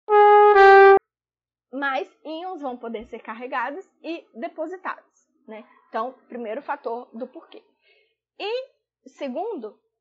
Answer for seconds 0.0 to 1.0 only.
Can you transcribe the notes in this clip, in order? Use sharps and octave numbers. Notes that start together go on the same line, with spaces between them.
G#4
G4